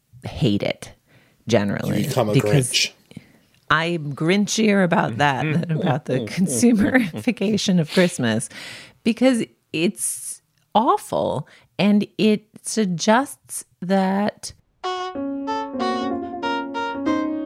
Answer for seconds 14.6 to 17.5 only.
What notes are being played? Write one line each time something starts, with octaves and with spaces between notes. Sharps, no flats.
F#4
C#4
A4
C4
A#3 F#4
C4
C#4
F4
F4
F4
C#4 A#4
A#4
C#4
D#4 C5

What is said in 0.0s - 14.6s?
hate it generally. You become a because Grinch. I'm grinchier about that mm-hmm. than about the consumerification mm-hmm. of Christmas because it's awful and it suggests that